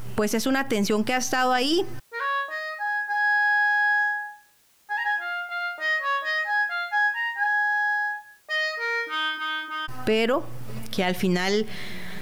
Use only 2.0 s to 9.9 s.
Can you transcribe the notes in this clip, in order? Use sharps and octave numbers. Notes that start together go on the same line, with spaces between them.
A#4
C#5
D#5
G#5
G#5
G#5
A#5
G#5
F5
F5
D#5
C#5
D#5
G#5
F5
G#5
A#5
G#5
D#5
A#4
D#4
D#4
D#4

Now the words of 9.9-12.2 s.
pero que al final,